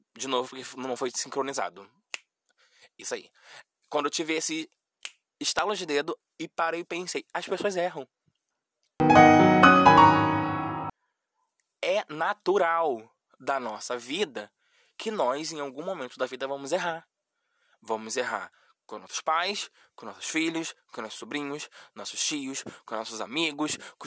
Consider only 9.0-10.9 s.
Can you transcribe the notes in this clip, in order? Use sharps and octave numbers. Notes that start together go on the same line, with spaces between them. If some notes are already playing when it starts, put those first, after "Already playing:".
Already playing: D#3 F#3 B3
G#5
D#3 D#5 F#5
F#3
C#4 D#6 F#6
D#3 G#5 B5
A#5 C#6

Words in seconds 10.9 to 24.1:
É natural da nossa vida que nós, em algum momento da vida, vamos errar. Vamos errar com nossos pais, com nossos filhos, com nossos sobrinhos, nossos tios, com nossos amigos, com